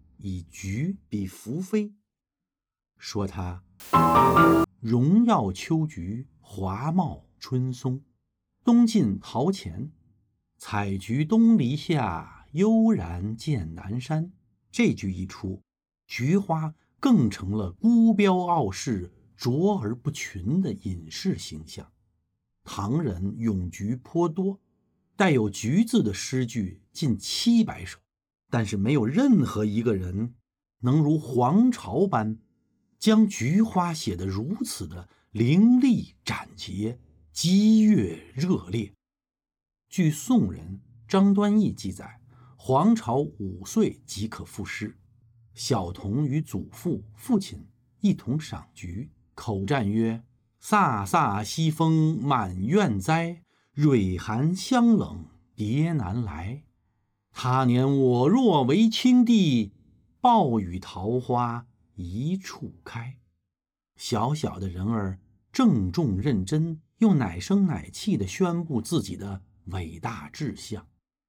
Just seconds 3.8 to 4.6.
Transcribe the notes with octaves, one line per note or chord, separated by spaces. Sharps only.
E2 C6 E6
F1 A#5 D6
E3 D6 F6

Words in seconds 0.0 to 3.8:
以菊比宓妃，说他